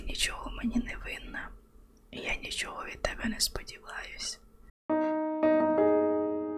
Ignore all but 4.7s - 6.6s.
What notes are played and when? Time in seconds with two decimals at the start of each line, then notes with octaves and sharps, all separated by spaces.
4.89 D#4
5.43 D#4
5.60 D#4
5.78 D#4 G#4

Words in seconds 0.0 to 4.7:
нічого мені не винна, я нічого від тебе не сподіваюсь.